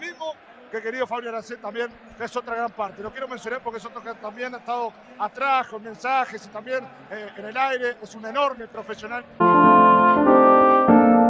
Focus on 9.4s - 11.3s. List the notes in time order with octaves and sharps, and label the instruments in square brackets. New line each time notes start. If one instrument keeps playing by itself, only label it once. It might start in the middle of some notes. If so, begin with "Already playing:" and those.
Already playing: [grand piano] F3 A3 [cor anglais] F4
[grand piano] D4
A3 C4
D4
[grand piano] C4 D#4 [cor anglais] G4
[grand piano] A#3 D4 [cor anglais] A4